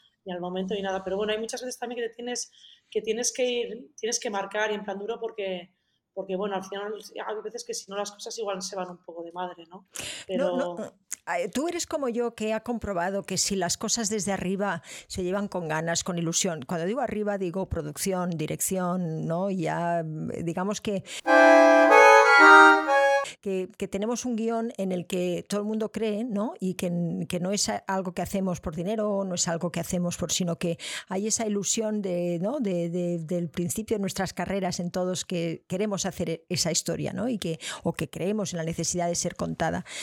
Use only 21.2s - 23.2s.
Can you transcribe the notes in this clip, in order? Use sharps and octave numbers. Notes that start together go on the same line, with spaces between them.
D4 E4 C5 G5 G#5
A4 B4 C#5 G#5 D#6
G#5 B5 C#6 F6
D#4 G4 A#5 F6
C#5 G#5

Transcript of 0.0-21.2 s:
ni al momento, ni nada. Pero bueno, hay muchas veces también que te tienes que, tienes que ir, tienes que marcar y en plan duro porque porque bueno, al final hay veces que si no las cosas igual se van un poco de madre, ¿no? Pero... Tú eres como yo que ha comprobado que si las cosas desde arriba se llevan con ganas, con ilusión, cuando digo arriba digo producción, dirección, ¿no? Ya digamos que,